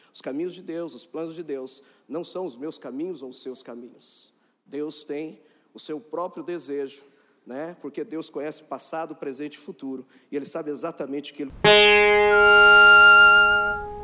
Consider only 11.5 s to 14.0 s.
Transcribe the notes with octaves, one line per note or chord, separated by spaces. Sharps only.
G#3
F6